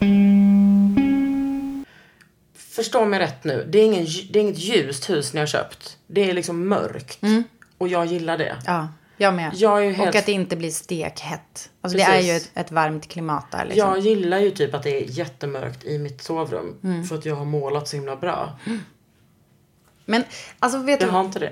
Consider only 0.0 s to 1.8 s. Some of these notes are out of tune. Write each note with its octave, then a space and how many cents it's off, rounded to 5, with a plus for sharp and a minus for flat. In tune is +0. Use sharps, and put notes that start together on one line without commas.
G3 +35
C#4 -20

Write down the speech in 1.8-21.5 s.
Förstå mig rätt nu. Det är, ingen, det är inget ljust hus ni har köpt. Det är liksom mörkt. Och jag gillar det. Ja, jag med. Jag är helt- Och att det inte blir stekhett. Alltså det är ju ett, ett varmt klimat där liksom. Jag gillar ju typ att det är jättemörkt i mitt sovrum. Mm. För att jag har målat så himla bra. Men alltså vet Jag du. har inte det.